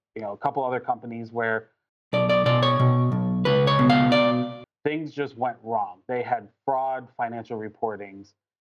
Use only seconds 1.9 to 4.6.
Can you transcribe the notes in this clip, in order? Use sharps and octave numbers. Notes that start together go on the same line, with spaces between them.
B1 D5
D5
B2 D5
C#5
B2
B1
C#2 B4
C#5
B2
F5
D5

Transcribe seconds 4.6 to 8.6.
things just went wrong. They had fraud financial reportings,